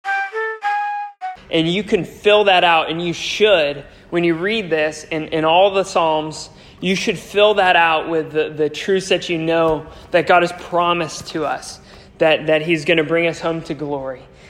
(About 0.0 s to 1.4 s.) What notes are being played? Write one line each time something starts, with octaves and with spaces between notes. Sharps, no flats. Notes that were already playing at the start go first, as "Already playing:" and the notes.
G5
A4
G#5
F#5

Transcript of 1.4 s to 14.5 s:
And you can fill that out, and you should, when you read this in, in all the Psalms, you should fill that out with the, the truths that you know that God has promised to us, that, that He's going to bring us home to glory,